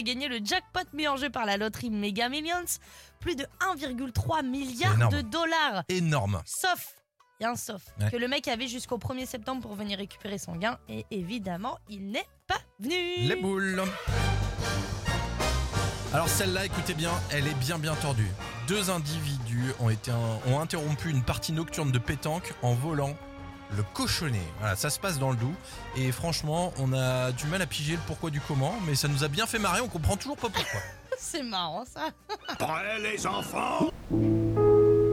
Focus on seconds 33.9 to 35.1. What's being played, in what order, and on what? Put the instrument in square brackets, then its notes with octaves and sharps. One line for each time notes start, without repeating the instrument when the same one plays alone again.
[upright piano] A2 E3
G#4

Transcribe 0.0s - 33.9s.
gagné le jackpot mis en jeu par la loterie Mega Millions, plus de 1,3 C'est milliard de dollars. Énorme. Sauf y a un sauf, Ouais. que le mec avait jusqu'au 1er septembre pour venir récupérer son gain et évidemment, il n'est pas venu. Les boules. Alors celle-là, écoutez bien, elle est bien bien tordue. Deux individus ont, été ont interrompu une partie nocturne de pétanque en volant le cochonnet. Voilà, ça se passe dans le Doubs. Et franchement, on a du mal à piger le pourquoi du comment, mais ça nous a bien fait marrer, on comprend toujours pas pourquoi. C'est marrant ça. Prêts les enfants